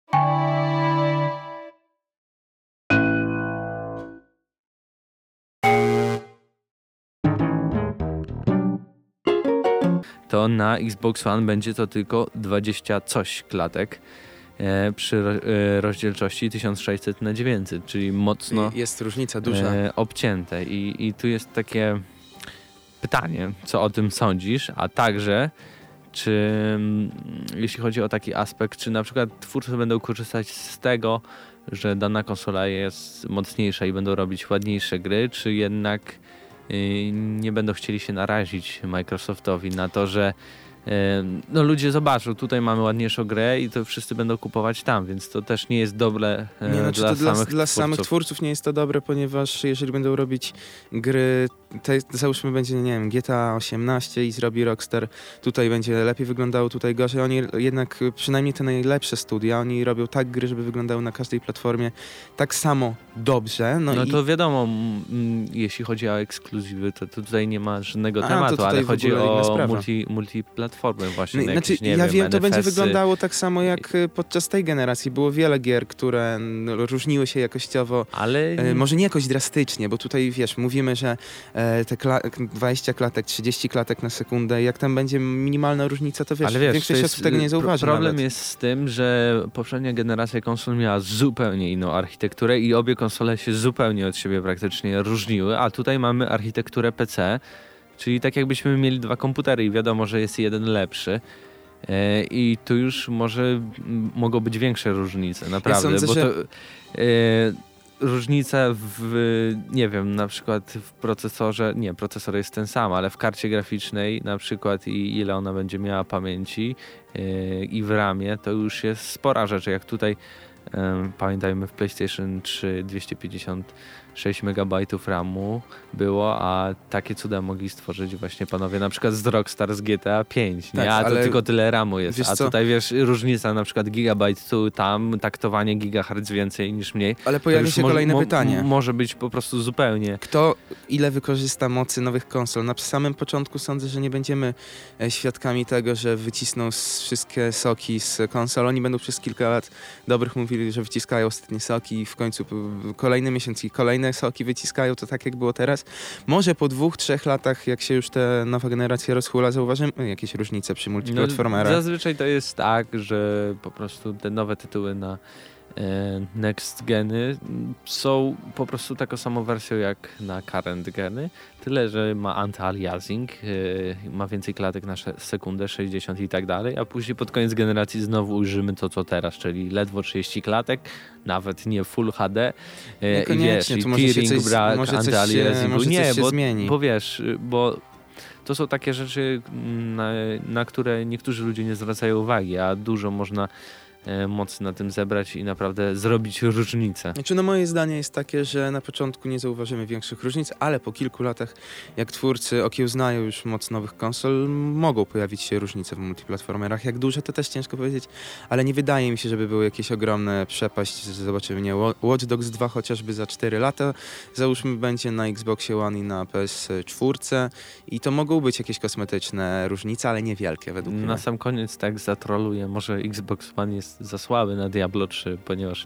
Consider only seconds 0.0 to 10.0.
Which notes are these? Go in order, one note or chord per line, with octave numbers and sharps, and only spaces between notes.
D3 E4 D5 G5 G#5 C#6
A1 F#6 D#7
A#2 G#4 G5
G#2 D3 D#3 D4
A1 D#3 E3 C#4
D#2 A2 G#3
D#2
D#1
B2 F#3 G3 D4
F4 G#4 E5
C#4 A#4
F#4 A#4 C#5 F#5
F3 C#4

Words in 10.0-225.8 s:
to na Xbox One będzie to tylko 20 coś klatek. E, przy e, rozdzielczości 1600 na 900, czyli mocno jest różnica duża. e, obcięte. I, i tu jest takie pytanie, co o tym sądzisz, a także czy mm, jeśli chodzi o taki aspekt, czy na przykład twórcy będą korzystać z tego, że dana konsola jest mocniejsza i będą robić ładniejsze gry, czy jednak y, nie będą chcieli się narazić Microsoftowi na to, że no ludzie zobaczą, tutaj mamy ładniejszą grę i to wszyscy będą kupować tam, więc to też nie jest dobre e, nie, znaczy dla, samych, dla, dla samych twórców nie jest to dobre, ponieważ jeżeli będą robić gry, te, załóżmy będzie, nie wiem, GTA 18 i zrobi Rockstar, tutaj będzie lepiej wyglądało, tutaj gorzej. Oni jednak, przynajmniej te najlepsze studia, oni robią tak gry, żeby wyglądały na każdej platformie tak samo dobrze. No, no i... to wiadomo, jeśli chodzi o ekskluzywy, to, to tutaj nie ma żadnego A, tematu, ale chodzi o multi, multiplatformę platformy właśnie. No, znaczy, jakieś, ja wiem, wiem, to będzie wyglądało tak samo jak y, podczas tej generacji. Było wiele gier, które różniły się jakościowo. Ale... E, może nie jakoś drastycznie, bo tutaj wiesz, mówimy, że e, te kla 20 klatek, 30 klatek na sekundę, jak tam będzie minimalna różnica, to wiesz, Ale wiesz większość osób tego nie zauważy. Problem nawet. jest z tym, że poprzednia generacja konsol miała zupełnie inną architekturę i obie konsole się zupełnie od siebie praktycznie różniły, a tutaj mamy architekturę PC, Czyli tak jakbyśmy mieli dwa komputery i wiadomo, że jest jeden lepszy. E, I tu już może mogą być większe różnice, naprawdę. Ja sądzę, bo to, że... e, różnica w, nie wiem, na przykład w procesorze, nie, procesor jest ten sam, ale w karcie graficznej na przykład i ile ona będzie miała pamięci e, i w ramie, to już jest spora rzecz. Jak tutaj Pamiętajmy, w PlayStation 3 256 MB RAMu było, a takie cuda mogli stworzyć właśnie panowie na przykład z Rockstar z GTA 5, nie? Tak, a to tylko tyle RAMu jest. A co? tutaj wiesz, różnica na przykład gigabajt tu, tam, taktowanie gigahertz więcej niż mniej. Ale pojawia się kolejne mo pytanie. Może być po prostu zupełnie. Kto ile wykorzysta mocy nowych konsol? Na samym początku sądzę, że nie będziemy e, świadkami tego, że wycisną wszystkie soki z konsol. Oni będą przez kilka lat dobrych mówili, że wyciskają ostatnie soki i w końcu kolejne miesiące kolejne soki wyciskają, to tak jak było teraz. Może po dwóch, trzech latach, jak się już ta nowa generacja rozhula, zauważymy jakieś różnice przy multiplatformerach. No, zazwyczaj to jest tak, że po prostu te nowe tytuły na next geny są po prostu taką samą wersją jak na current geny, tyle że ma anti-aliasing, e, ma więcej klatek na sekundę, 60 i tak dalej, a później pod koniec generacji znowu ujrzymy to co teraz, czyli ledwo 30 klatek, nawet nie Full HD e, i wiesz, i tearing, brak, anti-aliasingu. Nie, bo, bo wiesz, bo to są takie rzeczy, na, na które niektórzy ludzie nie zwracają uwagi, a dużo można E, mocy na tym zebrać i naprawdę zrobić różnicę. Znaczy, no moje zdanie jest takie, że na początku nie zauważymy większych różnic, ale po kilku latach, jak twórcy okiełznają już moc nowych konsol, mogą pojawić się różnice w multiplatformerach. Jak duże, to też ciężko powiedzieć, ale nie wydaje mi się, żeby były jakieś ogromne przepaść. Zobaczymy, nie? Watch Dogs 2 chociażby za 4 lata, załóżmy, będzie na Xboxie One i na PS4 i to mogą być jakieś kosmetyczne różnice, ale niewielkie według mnie. Na sam koniec tak zatroluję, może Xbox One jest za słaby na Diablo 3, ponieważ